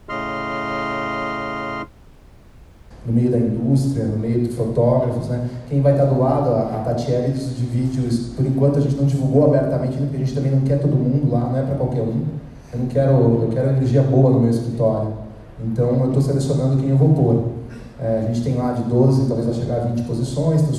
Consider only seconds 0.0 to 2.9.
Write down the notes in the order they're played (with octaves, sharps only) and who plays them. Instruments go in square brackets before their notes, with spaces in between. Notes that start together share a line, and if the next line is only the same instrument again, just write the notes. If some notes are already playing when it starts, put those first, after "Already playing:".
[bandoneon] A2 C#3 D#5 C6 F6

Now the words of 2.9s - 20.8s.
no meio da indústria, no meio de fotógrafos, né? Quem vai estar do lado, a, Tatiele de vídeos, por enquanto a gente não divulgou abertamente, porque a gente também não quer todo mundo lá, não é para qualquer um. Eu não quero, eu quero energia boa no meu escritório. Então eu estou selecionando quem eu vou pôr. É, a gente tem lá de 12, talvez vai chegar a 20 posições, então os